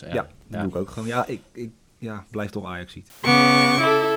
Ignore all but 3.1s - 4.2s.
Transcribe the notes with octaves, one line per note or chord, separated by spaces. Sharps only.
C#3 B3 C#6 D6
E4 A4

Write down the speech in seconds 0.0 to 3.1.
Ja, Ja, dat ja. doe ik ook gewoon. Ja, ik, ik ja, blijf toch Ajax ziet.